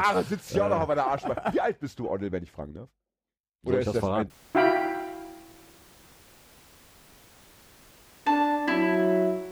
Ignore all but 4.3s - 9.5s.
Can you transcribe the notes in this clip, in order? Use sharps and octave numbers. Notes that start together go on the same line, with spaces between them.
E4 F#4 F5 G5 B5
D4 A5
F#3 E4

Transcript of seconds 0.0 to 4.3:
Jahre sitzt ja auch Äh. noch auf der Arschbacke. Wie alt bist du, Odil, wenn ich fragen darf? Oder ist das das, ein verraten?